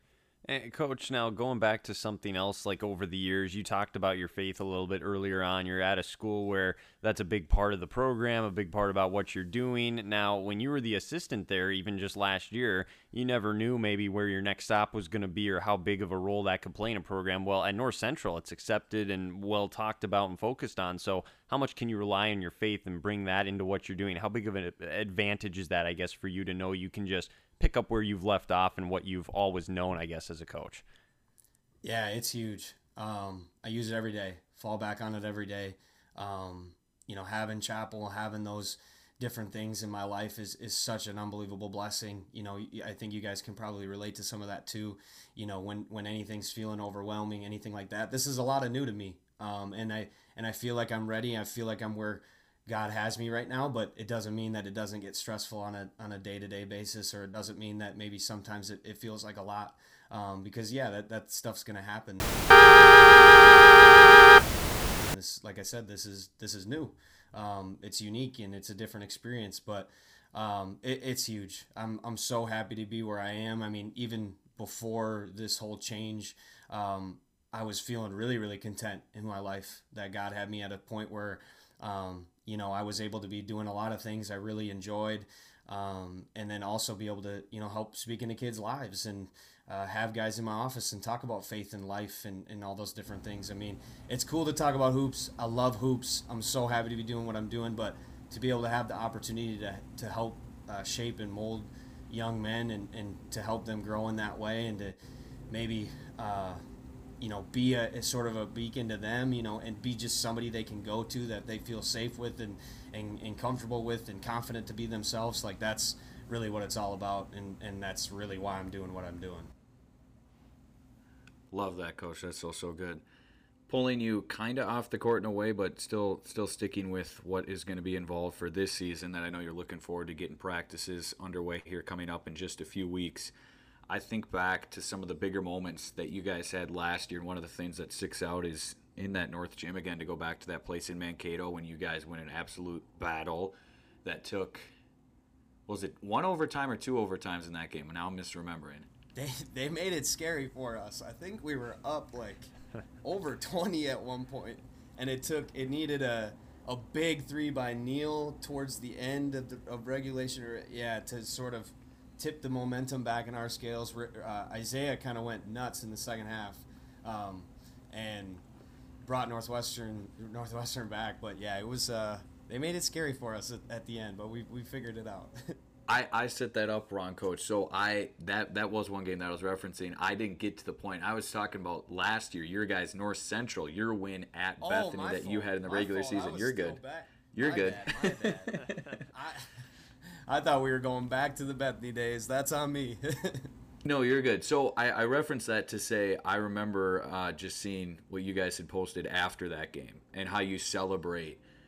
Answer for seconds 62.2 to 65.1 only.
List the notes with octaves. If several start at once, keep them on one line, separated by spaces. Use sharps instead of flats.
G4 G#4 A#4 G5